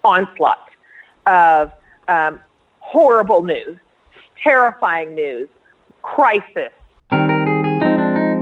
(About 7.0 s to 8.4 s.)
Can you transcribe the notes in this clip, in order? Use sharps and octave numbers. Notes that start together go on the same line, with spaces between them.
D#3 G3 C4 A#4
A#4
G#4
G#4
F3 G#3 C4 D#4
D4
D#4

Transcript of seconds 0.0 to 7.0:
onslaught of um, horrible news, terrifying news, crisis,